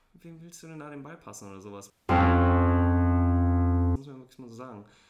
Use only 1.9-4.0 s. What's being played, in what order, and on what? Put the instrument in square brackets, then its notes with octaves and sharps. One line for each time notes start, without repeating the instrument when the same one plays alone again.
[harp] F2 C4 C#4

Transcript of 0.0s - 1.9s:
wem willst du denn da den Ball passen oder sowas?